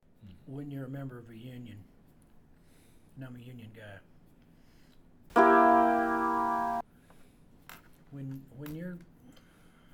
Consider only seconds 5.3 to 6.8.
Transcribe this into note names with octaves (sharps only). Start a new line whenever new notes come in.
A#3 E4 G4